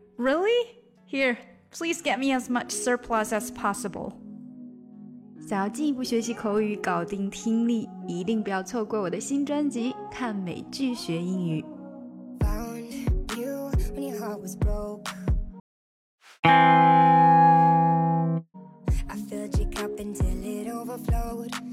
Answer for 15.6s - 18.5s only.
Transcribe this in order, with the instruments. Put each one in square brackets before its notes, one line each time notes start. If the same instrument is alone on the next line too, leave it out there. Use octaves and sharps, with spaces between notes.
[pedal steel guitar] E3 C4 [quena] G#5